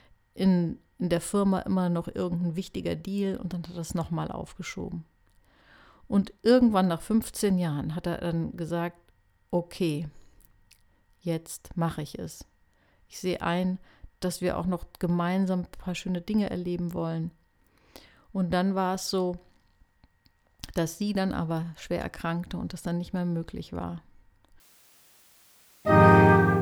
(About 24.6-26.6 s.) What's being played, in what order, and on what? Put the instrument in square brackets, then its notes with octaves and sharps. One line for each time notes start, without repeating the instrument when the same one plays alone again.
[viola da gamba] F2 G#2 D#3 [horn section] D#4 D#5 [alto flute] G4